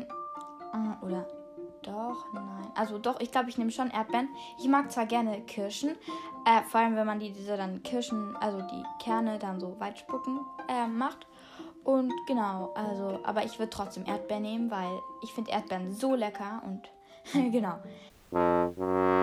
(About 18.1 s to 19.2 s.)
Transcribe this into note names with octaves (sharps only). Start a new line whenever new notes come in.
F2
F#2